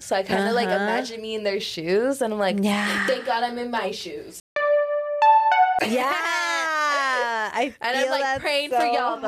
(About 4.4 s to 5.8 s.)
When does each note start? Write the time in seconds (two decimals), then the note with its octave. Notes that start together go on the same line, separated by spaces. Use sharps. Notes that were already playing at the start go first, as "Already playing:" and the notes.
4.56 D5
5.22 A5
5.52 F#5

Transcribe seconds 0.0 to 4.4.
So I kind of like Uh-huh. imagine me in their shoes, and I'm like, Yeah. thank God I'm in my shoes.